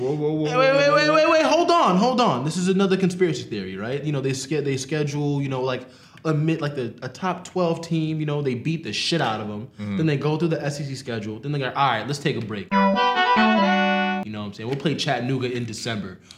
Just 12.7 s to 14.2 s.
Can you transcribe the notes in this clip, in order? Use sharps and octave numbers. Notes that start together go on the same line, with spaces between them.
G3 B4
B3 G4 B4
F#4 A4
G4 B4
A3 F#4 A4
F#4
E4
G3 D4 F#4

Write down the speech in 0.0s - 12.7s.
Whoa, whoa, whoa, Wait, whoa, wait, wait, wait, whoa. wait, wait. Hold on, hold on. This is another conspiracy theory, right? You know, they ske- they schedule, you know, like like the a top 12 team. You know, they beat the shit out of them. Mm-hmm. Then they go through the SEC schedule. Then they go, all right, let's take a break.